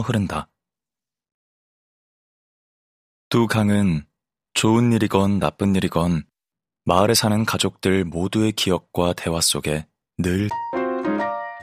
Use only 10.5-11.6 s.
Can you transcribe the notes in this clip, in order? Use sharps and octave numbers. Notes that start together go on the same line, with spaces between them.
A#5
C4 F4 F#4 C5
G#3 C#4 D#4 F4
D5 F5 A#5 D6 A#6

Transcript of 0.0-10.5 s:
흐른다. 두 강은 좋은 일이건 나쁜 일이건 마을에 사는 가족들 모두의 기억과 대화 속에 늘